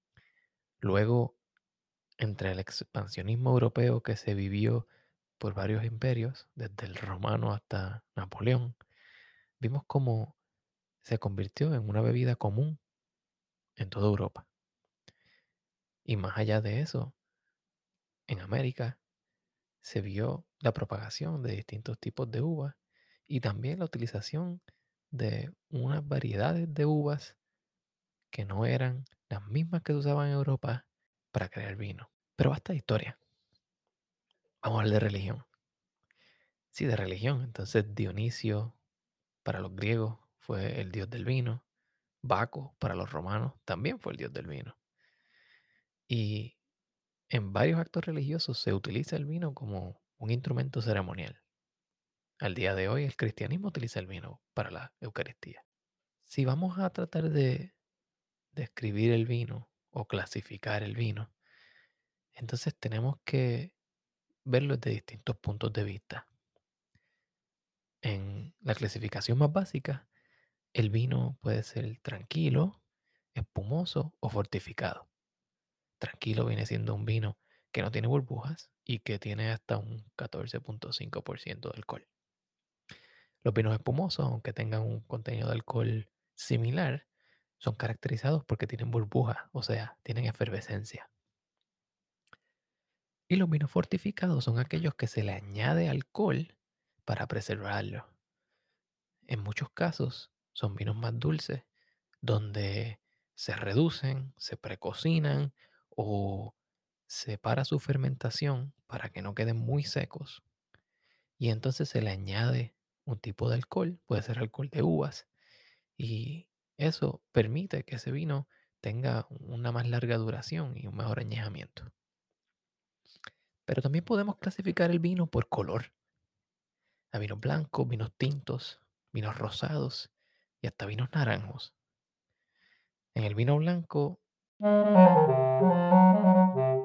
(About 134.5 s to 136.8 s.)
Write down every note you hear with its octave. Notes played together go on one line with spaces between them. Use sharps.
G#3
G#3
F#3
F3
D#3
C3
F#3
F3
F#3
G#3
F#3
F#3
C3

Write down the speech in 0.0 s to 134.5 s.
Luego, entre el expansionismo europeo que se vivió por varios imperios, desde el romano hasta Napoleón, vimos cómo se convirtió en una bebida común en toda Europa. Y más allá de eso, en América se vio la propagación de distintos tipos de uvas y también la utilización de unas variedades de uvas que no eran las mismas que se usaban en Europa para crear vino. Pero basta de historia. Vamos a hablar de religión. Sí, de religión. Entonces Dionisio para los griegos fue el dios del vino. Baco para los romanos también fue el dios del vino. Y en varios actos religiosos se utiliza el vino como un instrumento ceremonial. Al día de hoy el cristianismo utiliza el vino para la Eucaristía. Si vamos a tratar de describir el vino o clasificar el vino, entonces tenemos que verlo desde distintos puntos de vista. En la clasificación más básica, el vino puede ser tranquilo, espumoso o fortificado. Tranquilo viene siendo un vino que no tiene burbujas y que tiene hasta un 14.5% de alcohol. Los vinos espumosos, aunque tengan un contenido de alcohol similar, son caracterizados porque tienen burbujas, o sea, tienen efervescencia. Y los vinos fortificados son aquellos que se le añade alcohol para preservarlo. En muchos casos son vinos más dulces, donde se reducen, se precocinan o se para su fermentación para que no queden muy secos. Y entonces se le añade un tipo de alcohol, puede ser alcohol de uvas, y eso permite que ese vino tenga una más larga duración y un mejor añejamiento. Pero también podemos clasificar el vino por color. Hay vinos blancos, vinos tintos, vinos rosados y hasta vinos naranjos. En el vino blanco